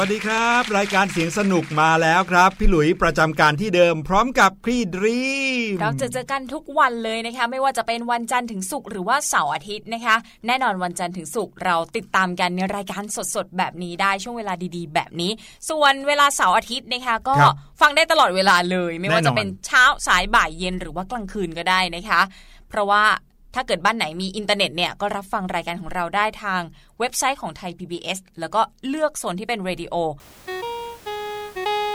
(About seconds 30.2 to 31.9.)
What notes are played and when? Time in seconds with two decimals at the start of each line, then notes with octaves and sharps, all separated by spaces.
30.48 F#4
30.62 A#4
31.06 G#4
31.56 F#4
31.66 G#4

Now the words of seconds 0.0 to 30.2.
สวัสดีครับ รายการเสียงสนุกมาแล้วครับ พี่หลุยประจำการที่เดิมพร้อมกับครูดรีมเราจะเจอกันทุกวันเลยนะคะ ไม่ว่าจะเป็นวันจันทร์ถึงศุกร์หรือว่าเสาร์อาทิตย์นะคะแน่นอนวันจันทร์ถึงศุกร์เราติดตามกันในรายการสดๆแบบนี้ได้ช่วงเวลาดีๆ แบบนี้ส่วนเวลาเสาร์อาทิตย์นะคะ ก็รับฟังได้ตลอดเวลาเลย ไม่ว่าแน่นอนจะเป็นเช้าสายบ่ายเย็นหรือว่ากลางคืนก็ได้นะคะเพราะว่าถ้าเกิดบ้านไหนมีอินเทอร์เน็ตเนี่ยก็รับฟังรายการของเราได้ทาง เว็บไซต์ของไทย PBS แล้วก็เลือกโซนที่เป็นเรดิโอ